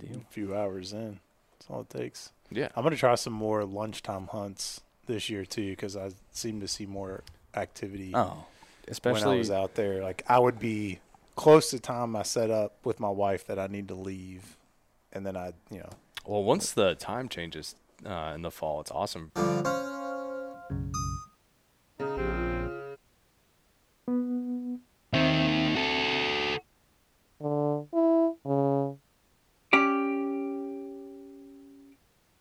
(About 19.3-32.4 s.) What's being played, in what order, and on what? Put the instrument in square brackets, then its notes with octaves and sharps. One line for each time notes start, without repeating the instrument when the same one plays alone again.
[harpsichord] G2 D3 F3
[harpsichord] C#4 [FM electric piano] C5 F5 F6
[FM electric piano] B1 F#2 C#3
[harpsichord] D#6
[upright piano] C#3 [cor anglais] D#4
[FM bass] A#1 [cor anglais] C4 [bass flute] G4
[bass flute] F4
[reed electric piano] B3
[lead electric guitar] D#2 D#3 [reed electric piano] C4 E5
[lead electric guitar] F#4 A4
[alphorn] D3
E4
C#3
[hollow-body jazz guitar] C#4 G4 D5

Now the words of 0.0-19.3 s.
Deal. a few hours in. That's all it takes. Yeah. I'm gonna try some more lunchtime hunts this year too because I seem to see more activity Oh, especially when I was out there. Like I would be close to time I set up with my wife that I need to leave, and then I, you know, Well, once the time changes uh, in the fall, it's awesome.